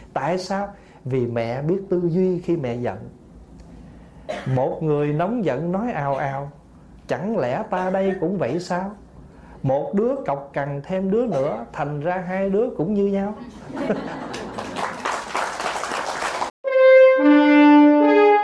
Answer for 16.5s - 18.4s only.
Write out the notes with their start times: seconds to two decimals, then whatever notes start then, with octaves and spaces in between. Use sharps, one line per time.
16.65 C5
17.18 D4
18.01 G#4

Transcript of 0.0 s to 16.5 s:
Tại sao? Vì mẹ biết tư duy khi mẹ giận một người nóng giận nói ào ào, chẳng lẽ ta đây cũng vậy sao? Một đứa cọc cằn thêm đứa nữa, thành ra hai đứa cũng như nhau.